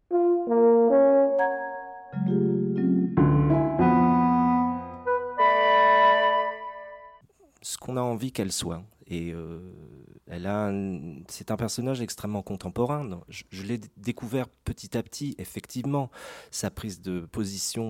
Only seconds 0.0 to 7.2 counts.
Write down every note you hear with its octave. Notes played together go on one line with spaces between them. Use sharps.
F4
A#3
C#4
F#5 A#5 G#6
C#3 F#3 G#3
A3 F4 G4 G#4
F#3 C4 C#4 F4
C#2 D3
E4 G#5
F2 B3
B4
A3 D5 B5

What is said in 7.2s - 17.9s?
ce qu'on a envie qu'elle soit. Et euh, elle a, c'est un personnage extrêmement contemporain. Je, l'ai découvert petit à petit. Effectivement, sa prise de position